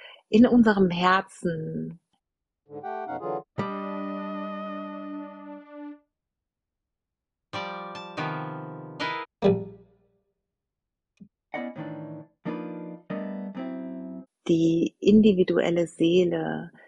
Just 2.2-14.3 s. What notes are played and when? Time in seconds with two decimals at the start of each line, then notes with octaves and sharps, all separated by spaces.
2.68 G#2 D3
2.83 A3 G4 F#5 G5
3.07 F2 B2 C#4 D#4 F5 F#5
3.20 D3 E3 F#3 F4 G#4
3.59 G3 D4 D#5
7.53 F3 G3 D5
7.95 A5
8.17 C3 D#3 F3 B3
9.00 E4 G#4 A#4 B4 D#5 F5
9.42 A#1 G3 A#3
11.54 B3 C#4 E4 D5 D#5 F#5
11.76 A2 D#3 E3 D4
12.45 F3 A#3 D4 D#4 F4 B4
13.10 G3 A3 B3 D4 A#4 D#5
13.55 F#2 C4 E4